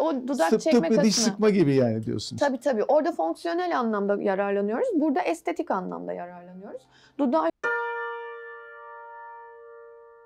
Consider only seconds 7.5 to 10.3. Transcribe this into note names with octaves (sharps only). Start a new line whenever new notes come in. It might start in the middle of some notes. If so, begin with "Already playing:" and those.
A#4 D5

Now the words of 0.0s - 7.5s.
o dudak Sıp çekme ve diş sıkma gibi yani diyorsunuz. Tabii tabii. Orada fonksiyonel anlamda yararlanıyoruz. Burada estetik anlamda yararlanıyoruz. Dudağı